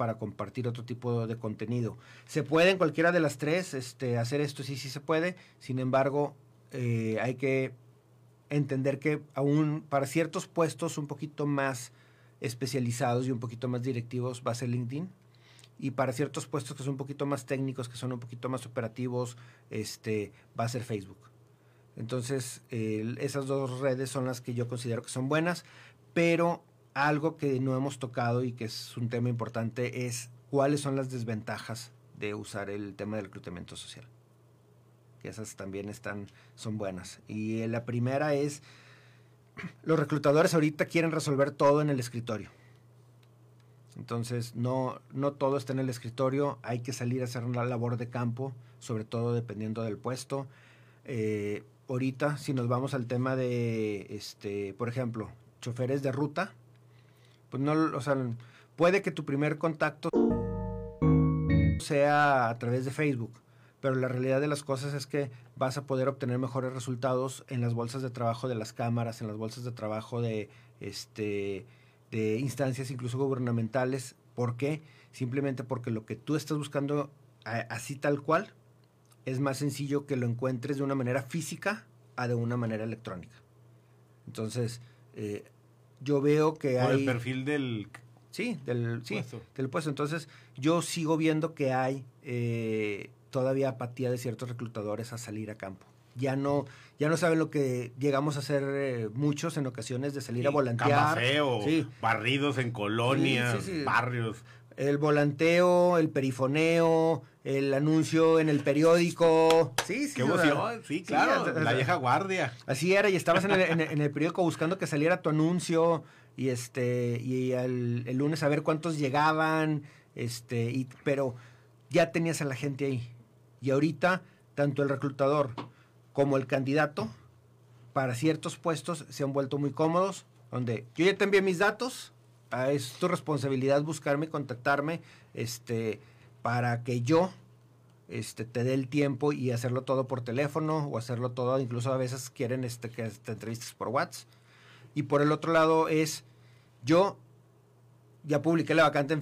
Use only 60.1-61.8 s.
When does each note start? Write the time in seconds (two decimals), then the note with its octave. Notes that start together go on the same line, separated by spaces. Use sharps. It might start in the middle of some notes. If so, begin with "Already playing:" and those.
60.13 A#3 D4 F4 F#4 A4 A#4
60.30 G#1 F#3 A#4 D#5 A5
61.02 D#2 D#3 C4 A#4 C#6
61.48 E2 G#2 D#3 C#4 A#6 C#7